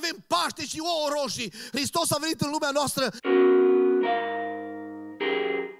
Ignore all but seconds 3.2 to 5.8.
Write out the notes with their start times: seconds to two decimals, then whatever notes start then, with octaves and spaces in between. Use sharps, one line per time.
3.25 B3 C#4 D4 F#4 A#4
4.01 G#2 A#4 F5
5.20 F#2 G4 G#4 A#4